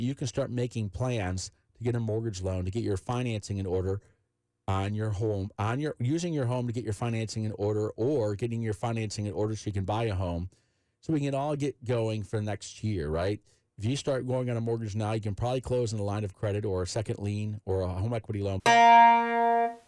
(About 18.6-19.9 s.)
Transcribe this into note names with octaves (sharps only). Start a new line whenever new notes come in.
A#3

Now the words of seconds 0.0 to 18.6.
you can start making plans to get a mortgage loan, to get your financing in order on your home, on your using your home to get your financing in order, or getting your financing in order so you can buy a home, so we can all get going for next year, right? If you start going on a mortgage now, you can probably close in a line of credit or a second lien or a home equity loan